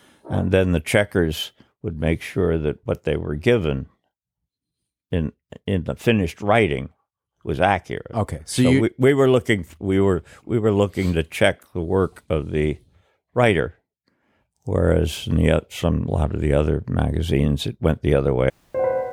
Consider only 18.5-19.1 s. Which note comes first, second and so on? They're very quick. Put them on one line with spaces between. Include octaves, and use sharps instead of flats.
C5 F#5 B4